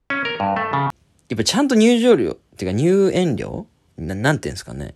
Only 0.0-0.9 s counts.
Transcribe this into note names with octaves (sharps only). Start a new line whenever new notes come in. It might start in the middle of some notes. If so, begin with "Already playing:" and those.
C#4
A#4
G2
A3
C#3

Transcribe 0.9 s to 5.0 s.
っぱちゃんと入場料、っていうか入園料？ななんていうんですかね？